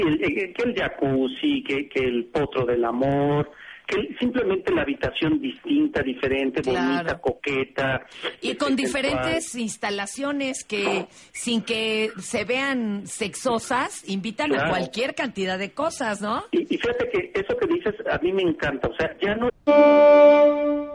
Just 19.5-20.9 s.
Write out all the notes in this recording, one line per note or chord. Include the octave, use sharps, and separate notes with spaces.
D4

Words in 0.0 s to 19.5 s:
el- el- que el jacuzzi, que, que el potro del amor, que simplemente la habitación distinta, diferente, Claro. bonita, coqueta. Y este, con sensual. diferentes instalaciones que, sin que se vean sexosas, invitan a cualquier cantidad de cosas, ¿no? Y, y fíjate que eso que dices a mí me encanta, o sea, ya no